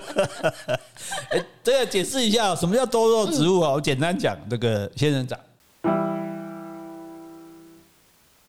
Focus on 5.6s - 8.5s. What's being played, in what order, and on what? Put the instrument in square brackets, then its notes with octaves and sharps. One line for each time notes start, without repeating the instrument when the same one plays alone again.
[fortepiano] E3 G3 E4